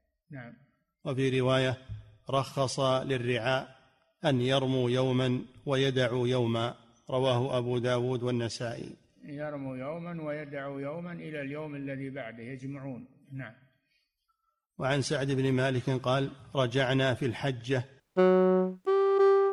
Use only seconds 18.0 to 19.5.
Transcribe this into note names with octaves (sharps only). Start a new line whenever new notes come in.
F#3
G4
G4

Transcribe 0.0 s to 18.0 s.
نعم. وفي رواية رخص للرعاء أن يرموا يوما ويدعوا يوما رواه أبو داود والنسائي. يرموا يوما ويدعوا يوما إلى اليوم الذي بعده يجمعون. نعم. وعن سعد بن مالك قال رجعنا في الحجة